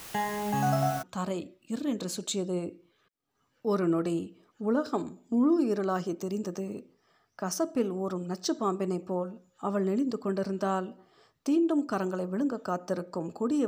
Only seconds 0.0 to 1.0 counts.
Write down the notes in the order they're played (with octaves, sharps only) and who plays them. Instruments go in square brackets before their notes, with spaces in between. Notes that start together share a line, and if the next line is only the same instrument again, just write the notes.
[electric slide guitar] G#3 [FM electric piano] G#5
[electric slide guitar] C#3 [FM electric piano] G#5
[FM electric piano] F#5
E5
F#5